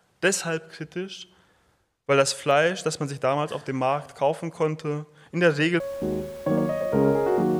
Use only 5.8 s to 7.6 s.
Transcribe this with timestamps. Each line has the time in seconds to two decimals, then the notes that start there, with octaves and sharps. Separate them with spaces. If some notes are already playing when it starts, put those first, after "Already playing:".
Already playing: C#5
6.01 D#2 D#3 G#3 F#4
6.46 D#3 F#3 A#3 C#5
6.58 C#5
6.69 D#5
6.81 C#5
6.92 C#2 C#3 G#3 C#4 G#4 A#4
7.04 A#4
7.15 G#4
7.26 F#4
7.38 D#3 F#3 A#3 F#4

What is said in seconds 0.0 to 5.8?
deshalb kritisch, weil das Fleisch, das man sich damals auf dem Markt kaufen konnte, in der Regel